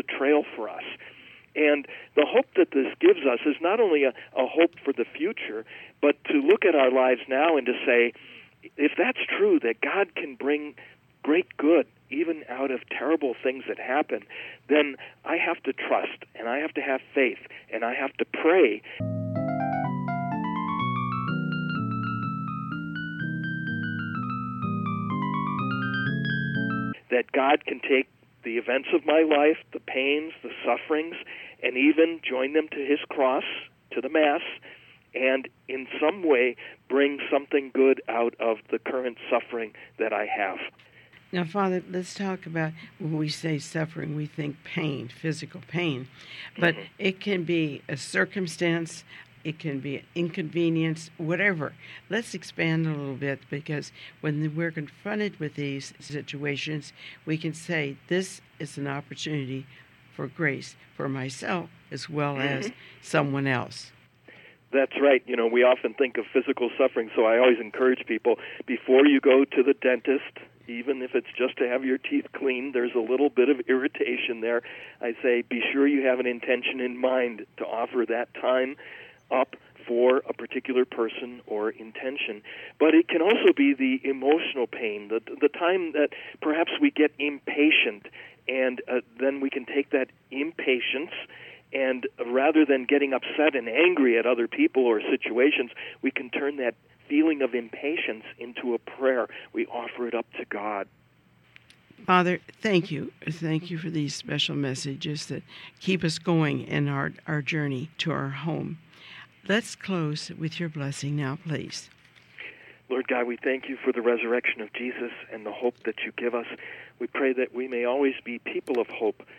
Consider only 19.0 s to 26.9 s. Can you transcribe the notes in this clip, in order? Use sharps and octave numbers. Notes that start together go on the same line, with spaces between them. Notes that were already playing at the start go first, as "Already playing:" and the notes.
Already playing: A2 F3 A3 C4 D#5
D3 G3 C4 D#4 E5
F5
G5
F#5
C#3 F#3 B3 B5
F5
F3 A3 D4 A5
B5
C6
C#6
B2 F#3 B3 C#6
D6
E6
D#3 F#3 B3 F6
F6
F6
A#2 F#3 A3 C#4 E6
E6
F6
E6
C3 E3 G#3 C4 E6
D#6
E3 A3 D4 F6
F#6
C3 E3 G3 A#3 D#4 G6
G6
A2 E3 G3 A#3 D#4 G6
F#6
F6
B2 G3 B3 E6
D#6
E6
A2 E3 G3 A#3 D#6
D6
D3 G3 B3 D4 C6
B5
C#6
D6
B2 G3 C4 D#6
F6
G6
G6
C#3 F3 A3 G#6
G#6
G6
B2 F#3 A3 C#4 G6
E6